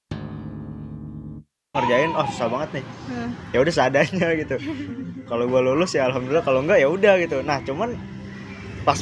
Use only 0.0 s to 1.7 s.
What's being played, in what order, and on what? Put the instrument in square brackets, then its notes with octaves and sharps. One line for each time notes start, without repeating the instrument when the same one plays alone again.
[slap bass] G#1 D2 G#2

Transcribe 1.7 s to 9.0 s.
ngerjain oh susah banget nih. Hmm. ya udah seadanya gitu. Kalau gue lulus ya alhamdulillah kalau enggak ya udah gitu. Nah cuman pas